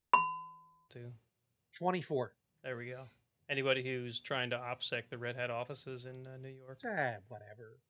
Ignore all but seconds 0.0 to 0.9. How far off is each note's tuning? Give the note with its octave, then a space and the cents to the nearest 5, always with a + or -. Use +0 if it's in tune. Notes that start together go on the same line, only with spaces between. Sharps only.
B5 +40